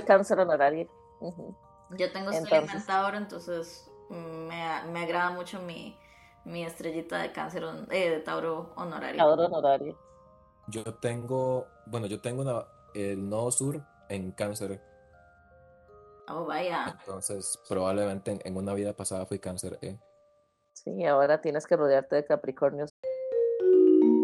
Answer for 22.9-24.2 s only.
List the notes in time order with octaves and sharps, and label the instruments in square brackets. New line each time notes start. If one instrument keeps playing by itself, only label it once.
[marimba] C5
A#4
F#4
D#4
D#4
A#3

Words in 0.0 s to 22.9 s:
cáncer honorario. Uh -huh. Yo tengo Stellium en Tauro, entonces me, me agrada mucho mi mi estrellita de cáncer eh, de Tauro honorario. Tauro honorario. Yo tengo, bueno, yo tengo una, el nodo sur en cáncer. Oh, vaya. Entonces, probablemente en, en una vida pasada fui cáncer. Eh. Sí, ahora tienes que rodearte de Capricornio,